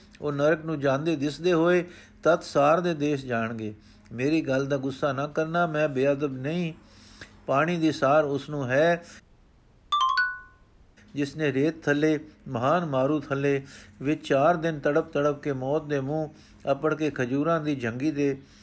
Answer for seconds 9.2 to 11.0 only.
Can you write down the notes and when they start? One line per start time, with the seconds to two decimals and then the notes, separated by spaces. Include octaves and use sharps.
9.92 D6
10.01 C6
10.09 C#6
10.17 F#6